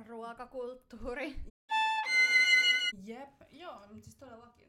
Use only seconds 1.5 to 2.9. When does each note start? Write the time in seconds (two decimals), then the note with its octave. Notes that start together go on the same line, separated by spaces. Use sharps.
1.71 A5
2.06 F#6 C7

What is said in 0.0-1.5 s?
Ruokakulttuuri.